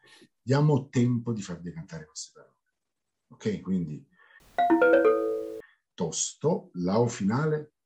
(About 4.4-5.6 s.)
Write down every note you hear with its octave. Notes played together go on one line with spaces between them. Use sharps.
F5
E4
B4
C#5
A4